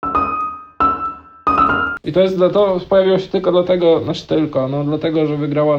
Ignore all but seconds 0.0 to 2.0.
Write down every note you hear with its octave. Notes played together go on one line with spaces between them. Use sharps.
E6
D#6
E6
D#6
E6
F6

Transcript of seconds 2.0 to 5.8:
I to jest dla to pojawiło się tylko dlatego, znaczy tylko, no dlatego, że wygrała